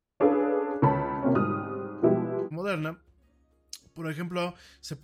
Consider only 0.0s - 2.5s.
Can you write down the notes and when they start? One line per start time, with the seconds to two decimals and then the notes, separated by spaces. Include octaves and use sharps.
0.20 C#4 D4 G#4 A4 B4 F5
0.82 C#2 C#5 A5 B5
1.23 C3 A#3 C4 C#4
1.35 G#2 G3 D#6 F6
2.02 B2 F3 G3 G#3 E4 G4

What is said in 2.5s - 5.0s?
moderna. Por ejemplo, se,